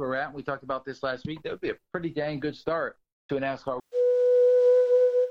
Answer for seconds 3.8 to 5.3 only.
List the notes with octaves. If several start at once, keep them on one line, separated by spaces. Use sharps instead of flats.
B4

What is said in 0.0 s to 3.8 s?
where we're at. We talked about this last week. That would be a pretty dang good start to a NASCAR